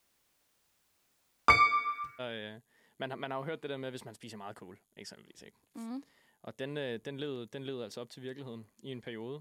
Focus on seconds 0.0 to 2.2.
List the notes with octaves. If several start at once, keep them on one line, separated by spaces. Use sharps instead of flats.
D6 C#7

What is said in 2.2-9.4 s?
Øh, man, har, man har jo hørt det der med, hvis man spiser meget kål, eksempelvis. Ikke? Mm. Og den, øh, den, levede, den levede altså op til virkeligheden i en periode.